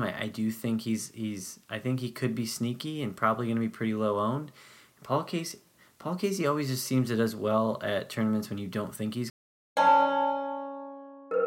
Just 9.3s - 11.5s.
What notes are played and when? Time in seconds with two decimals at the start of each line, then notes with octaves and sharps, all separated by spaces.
9.77 C#4 D5 A5
11.31 A#4 B4